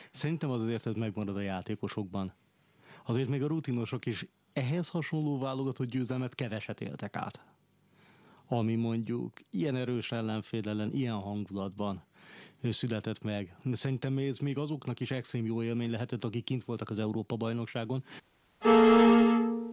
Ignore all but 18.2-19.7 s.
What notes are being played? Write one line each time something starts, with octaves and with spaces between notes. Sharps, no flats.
A#3 G#4 A4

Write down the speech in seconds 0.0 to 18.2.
Szerintem az azért ez megmarad a játékosokban. Azért még a rutinosok is ehhez hasonló válogatott győzelmet keveset éltek át. Ami mondjuk ilyen erős ellenfél ellen, ilyen hangulatban született meg. Szerintem ez még azoknak is extrém jó élmény lehetett, akik kint voltak az Európa-bajnokságon,